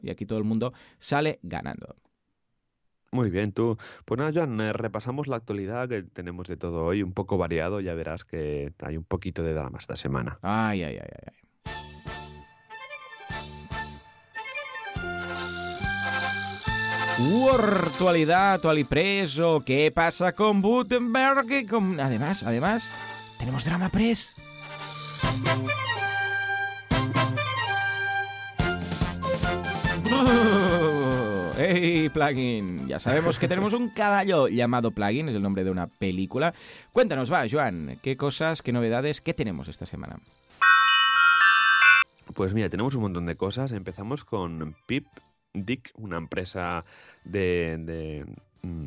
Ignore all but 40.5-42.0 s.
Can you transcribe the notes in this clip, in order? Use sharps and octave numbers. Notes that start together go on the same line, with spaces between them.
C#6 E6 F#6 G6 A#6
F#7
F6
D6 G6 A6
G6
C#6 F#6 G6 C7 D7 E7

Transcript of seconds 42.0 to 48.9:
Pues mira, tenemos un montón de cosas. Empezamos con Pip Dick, una empresa de,